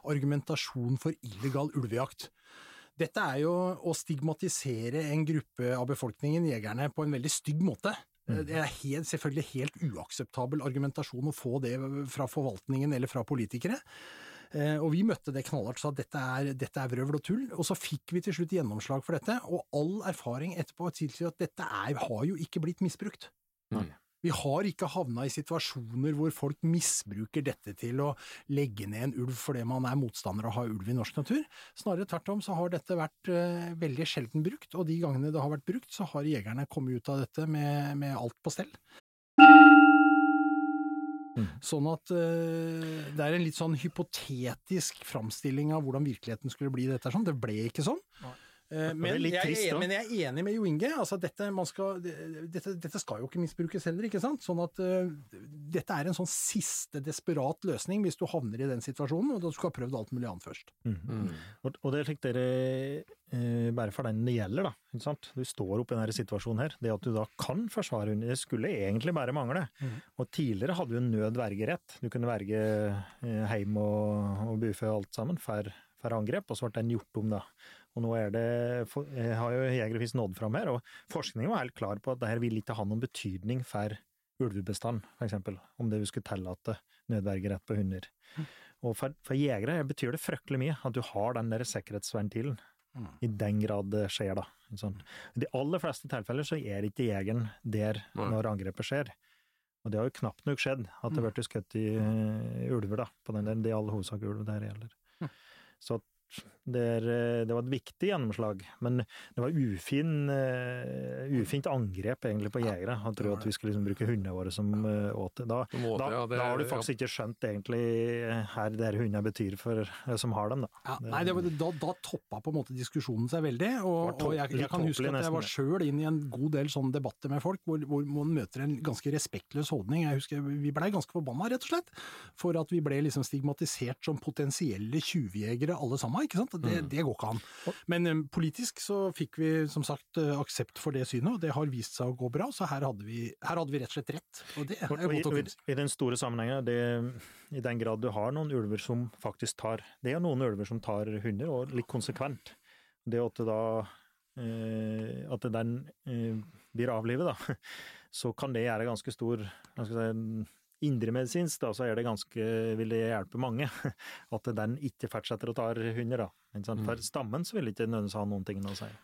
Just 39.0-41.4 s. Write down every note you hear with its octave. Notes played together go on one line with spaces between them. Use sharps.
D4 D#4 G5 F6 E7 F7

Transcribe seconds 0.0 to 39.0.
argumentasjon for illegal ulvejakt. Dette er jo å stigmatisere en gruppe av befolkningen, jegerne, på en veldig stygg måte. Det er helt, selvfølgelig helt uakseptabel argumentasjon å få det fra forvaltningen eller fra politikere. Eh, Og vi møtte det knallhardt, sa at dette er, dette er vrøvl og tull. Og så fikk vi til slutt gjennomslag for dette, og all erfaring etterpå tilsier at dette er, har jo ikke blitt misbrukt. Vi har ikke havna i situasjoner hvor folk misbruker dette til å legge ned en ulv fordi man er motstander av å ha ulv i norsk natur. Snarere tvert om så har dette vært uh, veldig sjelden brukt, og de gangene det har vært brukt, så har jegerne kommet ut av dette med, med alt på stell.